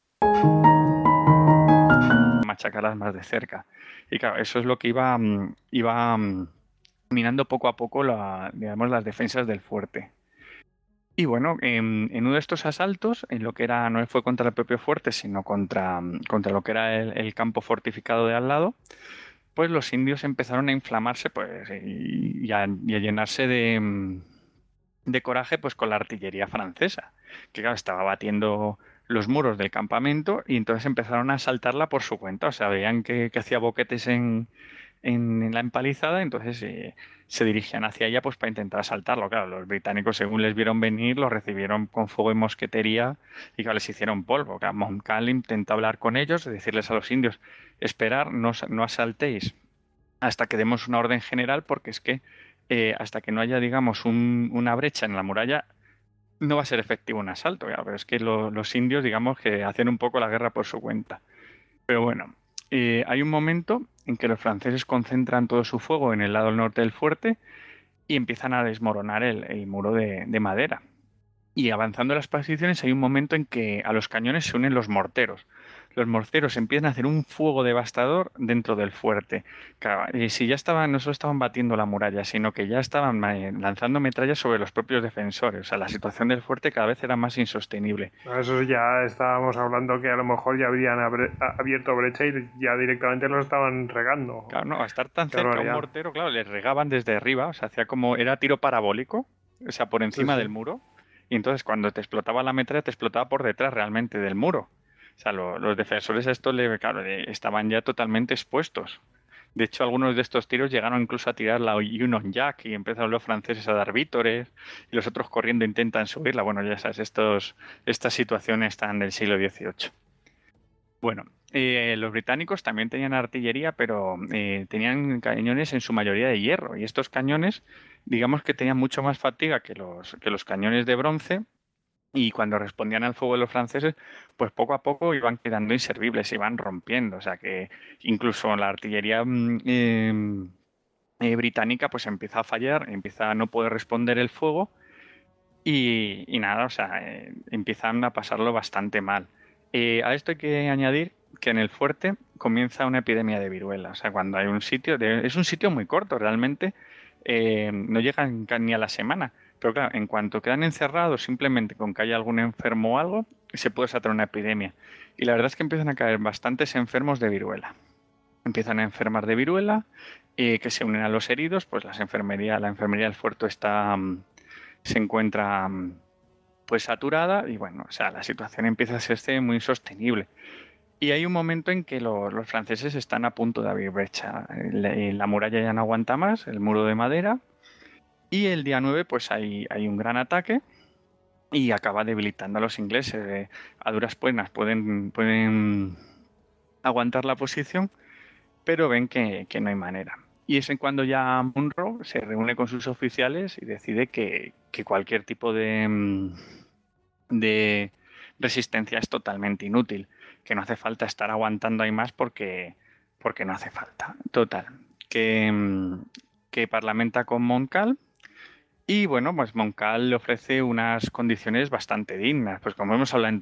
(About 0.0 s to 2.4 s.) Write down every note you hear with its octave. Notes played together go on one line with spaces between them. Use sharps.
G#3 G#5
D#3
D#4 A#5
D#3
D#4 B5
D#3 B5
D#3 A#5
D#4 G#5
B2 F6
A#3 F#6